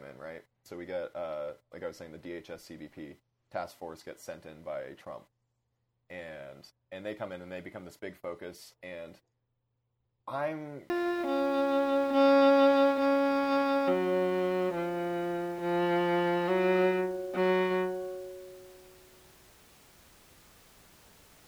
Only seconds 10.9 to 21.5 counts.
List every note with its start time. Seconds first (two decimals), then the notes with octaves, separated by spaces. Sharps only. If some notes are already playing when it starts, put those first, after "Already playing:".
Already playing: F4
11.27 C#4
12.13 C#4
13.00 C#4
13.88 F#3
14.74 F3
15.62 F3
16.48 F#3
17.35 F#3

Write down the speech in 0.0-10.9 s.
in, right? So we get uh, like I was saying, the DHS CBP task force gets sent in by Trump, and and they come in and they become this big focus. And I'm